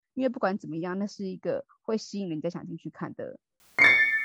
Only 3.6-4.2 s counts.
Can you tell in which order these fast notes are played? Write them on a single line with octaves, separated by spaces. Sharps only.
C7 C#7 A6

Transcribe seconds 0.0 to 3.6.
因为不管怎么样，那是一个会吸引人家想进去看的